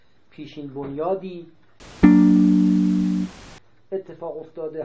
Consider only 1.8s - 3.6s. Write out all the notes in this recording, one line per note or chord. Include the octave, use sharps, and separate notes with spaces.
F#3 A#3 D4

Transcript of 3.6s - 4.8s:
اتفاق افتاده.